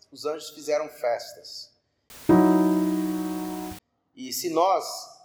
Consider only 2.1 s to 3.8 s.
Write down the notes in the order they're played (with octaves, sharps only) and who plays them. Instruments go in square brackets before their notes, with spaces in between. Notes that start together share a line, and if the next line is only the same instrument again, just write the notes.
[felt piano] F#3 D#4 E4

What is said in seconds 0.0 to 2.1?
os anjos fizeram festas.